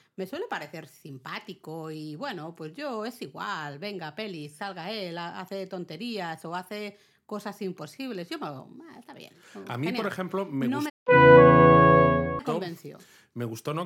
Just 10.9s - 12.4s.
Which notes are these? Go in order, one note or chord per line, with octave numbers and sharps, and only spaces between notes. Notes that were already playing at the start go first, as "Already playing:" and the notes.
E2 C#3 E3 B3 B4
C#5